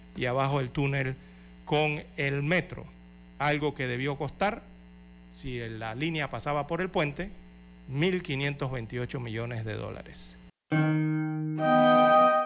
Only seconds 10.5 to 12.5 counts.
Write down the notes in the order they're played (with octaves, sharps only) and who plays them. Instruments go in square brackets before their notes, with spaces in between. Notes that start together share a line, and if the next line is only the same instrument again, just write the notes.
[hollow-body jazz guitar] D#3
[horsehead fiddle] B3 G5 [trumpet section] D#5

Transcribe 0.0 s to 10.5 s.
y abajo el túnel con el metro. Algo que debió costar, si la línea pasaba por el puente, 1.528 millones de dólares.